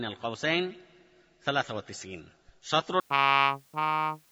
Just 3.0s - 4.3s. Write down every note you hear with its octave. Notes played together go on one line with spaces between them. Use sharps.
C#3
D#3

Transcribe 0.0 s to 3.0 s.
القوسين 93 সতেরো